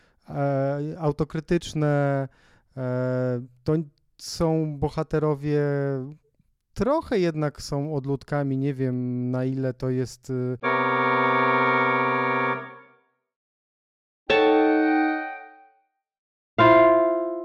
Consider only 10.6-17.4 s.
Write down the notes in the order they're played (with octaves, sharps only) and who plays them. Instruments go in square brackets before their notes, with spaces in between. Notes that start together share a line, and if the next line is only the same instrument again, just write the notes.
[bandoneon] C3 B3 A#4 C#5 D6
[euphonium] D#4 [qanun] A4 C#5 A5 [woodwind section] D#5 F#5 G5
[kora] E4 F4 C5 F5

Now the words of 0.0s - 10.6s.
e, autokrytyczne. To są bohaterowie trochę jednak są odludkami. Nie wiem, na ile to jest